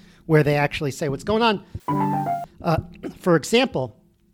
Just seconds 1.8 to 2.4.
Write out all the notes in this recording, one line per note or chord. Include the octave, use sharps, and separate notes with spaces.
D3 G3 B5
A5
G5
F5